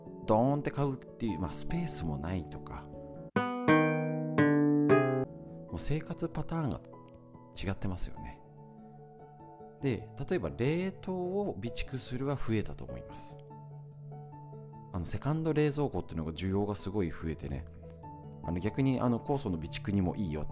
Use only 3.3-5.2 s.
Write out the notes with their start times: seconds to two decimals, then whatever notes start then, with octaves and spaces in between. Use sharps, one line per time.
3.36 B3
3.68 D#3 G5
4.38 D3
4.89 C3 G#4